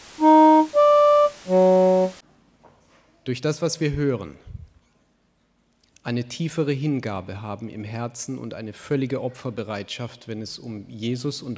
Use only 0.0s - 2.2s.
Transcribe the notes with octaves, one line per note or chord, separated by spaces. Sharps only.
D#4
D5
F#3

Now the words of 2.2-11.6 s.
durch das, was wir hören, eine tiefere Hingabe haben im Herzen und eine völlige Opferbereitschaft, wenn es um Jesus und